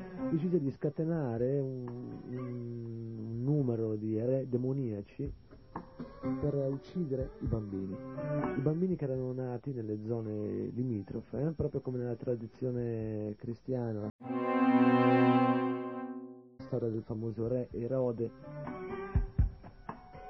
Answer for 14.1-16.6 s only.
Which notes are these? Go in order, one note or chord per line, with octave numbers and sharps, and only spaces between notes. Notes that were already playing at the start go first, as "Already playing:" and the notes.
B2 C4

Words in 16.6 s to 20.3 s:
storia del famoso re Erode